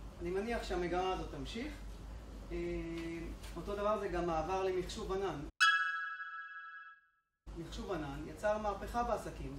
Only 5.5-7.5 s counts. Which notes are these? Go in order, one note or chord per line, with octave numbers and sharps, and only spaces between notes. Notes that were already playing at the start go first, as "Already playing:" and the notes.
E6 F#6 G#6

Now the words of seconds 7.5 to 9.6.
מחשוב ענן יצר מהפכה בעסקים.